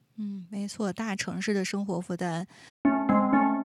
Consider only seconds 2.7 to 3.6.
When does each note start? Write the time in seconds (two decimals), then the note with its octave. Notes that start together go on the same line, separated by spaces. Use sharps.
2.85 A3 C#4
3.09 G#3 C4
3.33 A3 C#4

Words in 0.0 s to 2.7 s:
嗯，没错，大城市的生活负担